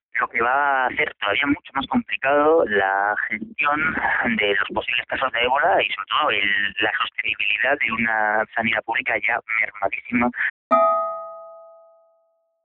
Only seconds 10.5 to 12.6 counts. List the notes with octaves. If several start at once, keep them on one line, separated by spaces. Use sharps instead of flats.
E5 F#5 G#5 D#6